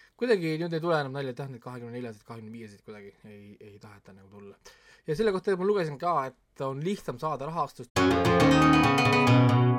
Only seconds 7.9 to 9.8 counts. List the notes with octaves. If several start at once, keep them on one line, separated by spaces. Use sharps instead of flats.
F#2 F#3 C#4
F2 F3
F2 F3
D#2 D#3 C#4
D#4
C#4
B3
C#3 C#4
B3
C#3
B3
B2 C#4
B2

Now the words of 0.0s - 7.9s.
kuidagi nüüd ei tule enam naljalt jah, neid kahekümne neljaseid, kahekümne viieseid kuidagi ei, ei taheta nagu tulla. ja selle kohta ma lugesin ka, et on lihtsam saada rahastust